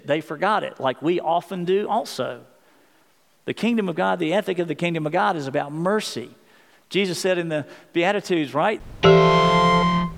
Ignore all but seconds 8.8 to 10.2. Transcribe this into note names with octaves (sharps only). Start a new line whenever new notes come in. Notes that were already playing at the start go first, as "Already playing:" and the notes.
E3 F3 G4 A4 C5 E5 F5 C6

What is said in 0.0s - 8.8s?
They forgot it, like we often do also. The kingdom of God, the ethic of the kingdom of God is about mercy. Jesus said in the Beatitudes, right?